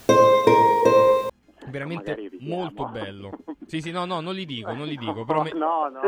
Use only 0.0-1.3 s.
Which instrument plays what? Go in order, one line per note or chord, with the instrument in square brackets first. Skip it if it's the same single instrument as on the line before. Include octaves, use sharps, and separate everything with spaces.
[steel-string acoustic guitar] C5
A#4
C5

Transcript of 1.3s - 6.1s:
veramente Magari richiamo. molto bello. Sì, sì, no, no, non li dico, non li dico, però me- no, no, Se